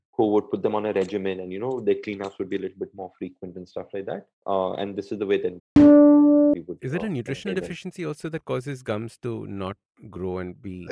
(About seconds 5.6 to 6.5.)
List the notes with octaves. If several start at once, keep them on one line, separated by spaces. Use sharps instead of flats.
D4